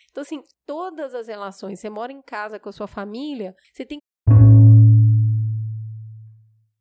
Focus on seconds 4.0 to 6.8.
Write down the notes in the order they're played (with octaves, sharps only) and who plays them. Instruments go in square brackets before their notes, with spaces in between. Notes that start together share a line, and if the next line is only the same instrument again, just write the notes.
[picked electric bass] A2 C#4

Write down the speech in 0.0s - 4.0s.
Então, assim, todas as relações, você mora em casa com a sua família, você tem